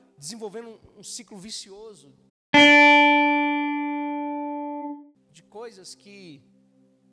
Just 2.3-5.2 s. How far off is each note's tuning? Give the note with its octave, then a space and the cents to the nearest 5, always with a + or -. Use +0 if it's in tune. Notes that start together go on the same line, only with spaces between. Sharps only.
D4 -10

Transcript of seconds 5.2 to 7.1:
de coisas que